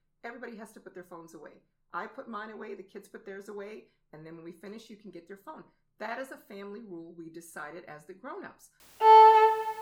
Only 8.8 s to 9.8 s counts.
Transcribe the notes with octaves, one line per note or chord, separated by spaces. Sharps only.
A4